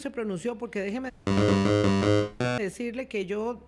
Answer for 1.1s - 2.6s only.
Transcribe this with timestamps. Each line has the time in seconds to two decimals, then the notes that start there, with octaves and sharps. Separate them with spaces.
1.27 G2
1.37 G#2
1.48 G2
1.64 G#2
1.83 G2
2.02 G#2
2.40 B2